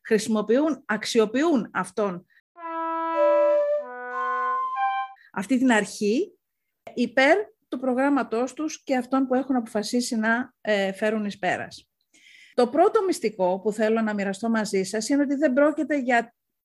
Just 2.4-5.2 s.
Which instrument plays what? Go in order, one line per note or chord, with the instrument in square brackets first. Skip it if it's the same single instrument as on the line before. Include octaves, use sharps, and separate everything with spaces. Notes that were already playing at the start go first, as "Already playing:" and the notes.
[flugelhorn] E4
[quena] D5
[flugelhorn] B3
[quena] C6
[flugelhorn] G5